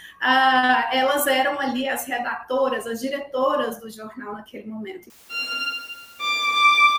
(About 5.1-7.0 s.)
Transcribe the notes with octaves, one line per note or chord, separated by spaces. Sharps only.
F6
D6
D6